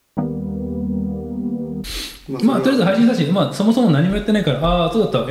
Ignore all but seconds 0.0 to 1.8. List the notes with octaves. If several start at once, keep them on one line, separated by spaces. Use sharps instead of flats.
D#2 G3 A#3 B3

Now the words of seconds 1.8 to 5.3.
ままあとりあえず配信だし、まあ、そもそも何もやってないからああそうだった。